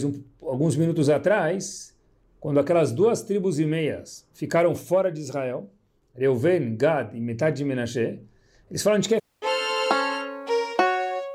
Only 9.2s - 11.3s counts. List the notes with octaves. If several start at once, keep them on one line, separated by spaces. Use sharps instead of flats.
A4 C5 F6
C#4
A#4
F#4 C#5